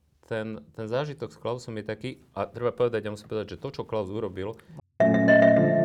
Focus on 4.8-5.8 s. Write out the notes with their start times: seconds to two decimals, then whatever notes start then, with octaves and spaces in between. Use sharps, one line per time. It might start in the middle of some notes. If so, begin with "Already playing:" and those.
5.00 A#2 F#3 A3 C#4 E5
5.14 E5
5.28 D#5
5.42 E5
5.57 D3 F3 G#3 E5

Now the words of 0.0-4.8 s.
ten, ten zážitok s Klausom je taký, a treba povedať, ja musím povedať, že to, čo Klaus urobil